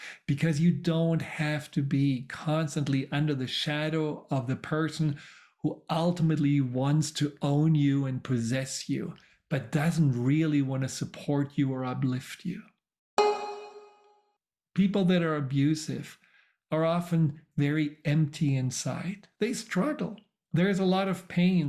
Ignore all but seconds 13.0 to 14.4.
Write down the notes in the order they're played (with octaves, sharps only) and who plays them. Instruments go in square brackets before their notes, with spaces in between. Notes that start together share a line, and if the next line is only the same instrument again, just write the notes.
[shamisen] G#4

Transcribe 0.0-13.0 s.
Because you don't have to be constantly under the shadow of the person who ultimately wants to own you and possess you, but doesn't really want to support you or uplift you.